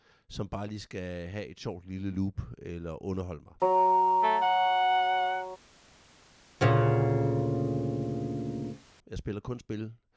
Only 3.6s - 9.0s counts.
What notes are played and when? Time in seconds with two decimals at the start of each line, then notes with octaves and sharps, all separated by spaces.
3.62 F#3 A#5
4.23 A3
4.42 F#5
6.61 D2 A#2 C#3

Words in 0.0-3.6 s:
som bare lige skal have et sjovt lille loop eller underholde mig.